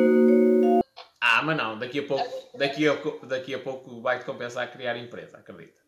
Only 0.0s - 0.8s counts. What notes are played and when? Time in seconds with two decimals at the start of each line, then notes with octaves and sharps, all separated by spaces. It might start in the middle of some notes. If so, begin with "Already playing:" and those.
Already playing: A#3 D#4 F#4 C5
0.28 C#5
0.63 F5